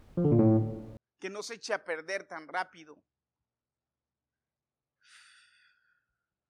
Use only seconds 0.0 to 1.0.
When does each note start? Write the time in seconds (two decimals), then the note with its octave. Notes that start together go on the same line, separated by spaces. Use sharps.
0.17 F3
0.24 D3
0.32 A#2
0.39 A2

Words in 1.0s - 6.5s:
que no se eche a perder tan rápido.